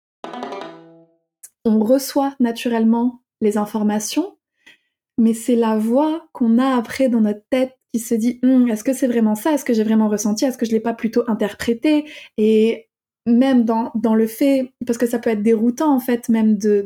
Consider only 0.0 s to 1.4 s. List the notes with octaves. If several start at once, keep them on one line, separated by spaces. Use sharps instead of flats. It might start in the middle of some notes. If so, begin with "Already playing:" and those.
E3
B3
C#3
G3
E3